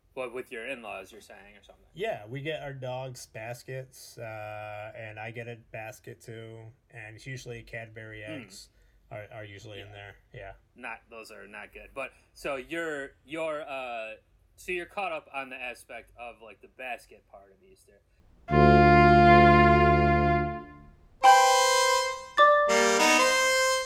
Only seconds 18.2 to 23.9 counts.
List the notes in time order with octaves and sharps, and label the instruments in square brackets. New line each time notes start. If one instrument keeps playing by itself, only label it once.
[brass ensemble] D2 [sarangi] F4
[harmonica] B4 C5 [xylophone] G5 B5 G6
[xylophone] D5 D6 A6
[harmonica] G3 A#3
B3 D#4
C5